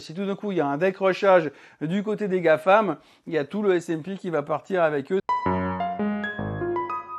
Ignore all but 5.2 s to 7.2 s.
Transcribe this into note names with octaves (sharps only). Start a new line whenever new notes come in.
B5
F#2
F5
G#3
G#6
G#1
F4
B5
D#6